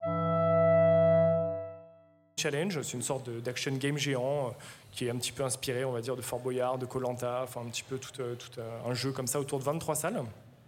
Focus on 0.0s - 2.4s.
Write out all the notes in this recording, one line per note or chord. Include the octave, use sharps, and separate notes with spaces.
G2 E3 E5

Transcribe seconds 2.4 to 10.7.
Challenge. C'est une sorte d'action game géant euh, qui est un petit peu inspiré, on va dire, de Fort Boyard, de Colanta, enfin un petit peu tout, euh, un jeu comme ça autour de 23 salles.